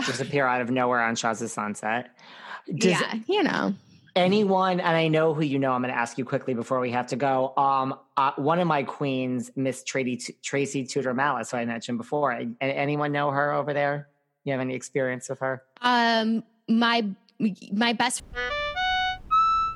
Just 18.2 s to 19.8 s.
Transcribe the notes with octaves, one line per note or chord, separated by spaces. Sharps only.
B3
D5
F#5
E6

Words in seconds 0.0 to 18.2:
so, disappear out of nowhere on Shahs of Sunset. Does yeah, you know. Anyone, and I know who you know. I'm going to ask you quickly before we have to go. Um, uh, one of my queens, Miss Tracy, Tracy Tutor Maltas, who I mentioned before. Anyone know her over there? You have any experience with her? Um, my my best